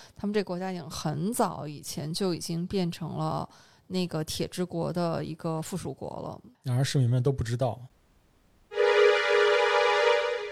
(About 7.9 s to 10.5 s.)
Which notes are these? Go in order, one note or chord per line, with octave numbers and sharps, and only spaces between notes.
G#4 A#4 B4 D5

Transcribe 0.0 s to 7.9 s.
他们这国家已经很早以前就已经变成了那个铁之国的一个附属国了。然而市民们都不知道。